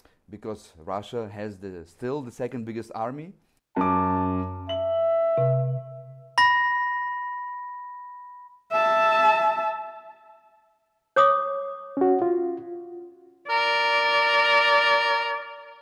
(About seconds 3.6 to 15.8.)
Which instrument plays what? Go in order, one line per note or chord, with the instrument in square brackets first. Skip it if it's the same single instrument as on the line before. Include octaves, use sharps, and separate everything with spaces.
[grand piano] F#2 D6 [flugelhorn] A5
[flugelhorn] E5 [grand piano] F#7
[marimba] C3
[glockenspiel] B5 A#6
[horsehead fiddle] E5 A5
[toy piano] C#5 D6 D#6
[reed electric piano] C#4 F#4
F4
[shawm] A#4 [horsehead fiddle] D5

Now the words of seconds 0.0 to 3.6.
because Russia has the, still the second biggest army